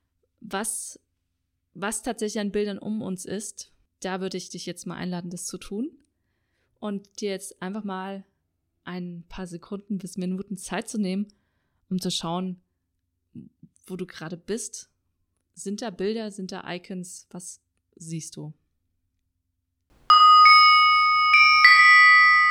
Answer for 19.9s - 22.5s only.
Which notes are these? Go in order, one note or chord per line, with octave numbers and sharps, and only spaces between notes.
D#6
C#7
D7
B6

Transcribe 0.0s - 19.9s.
was, was tatsächlich an Bildern um uns ist, da würde ich dich jetzt mal einladen, das zu tun und dir jetzt einfach mal ein paar Sekunden bis Minuten Zeit zu nehmen, um zu schauen, wo du gerade bist. Sind da Bilder, sind da Icons? Was siehst du?